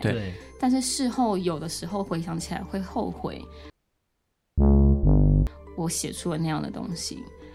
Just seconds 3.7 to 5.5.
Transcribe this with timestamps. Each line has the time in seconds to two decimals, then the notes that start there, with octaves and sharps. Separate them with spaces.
4.58 C#2
5.03 G1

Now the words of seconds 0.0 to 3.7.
嗯、对。但是事后有的时候回想起来会后悔，